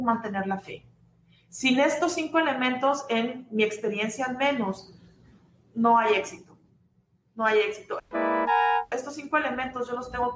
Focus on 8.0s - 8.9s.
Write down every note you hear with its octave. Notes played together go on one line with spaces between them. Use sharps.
G#3 A#3 E4 B4 D5
A#4 F#5 G#5 A#5 B5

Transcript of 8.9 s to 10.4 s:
Estos cinco elementos yo los tengo